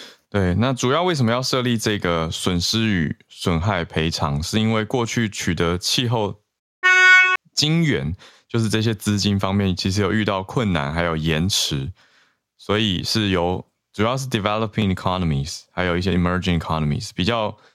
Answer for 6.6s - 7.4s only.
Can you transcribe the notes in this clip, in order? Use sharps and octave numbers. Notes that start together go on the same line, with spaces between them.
F#4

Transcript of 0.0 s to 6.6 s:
对。那主要为什么要设立这个损失与损害赔偿？是因为过去取得气候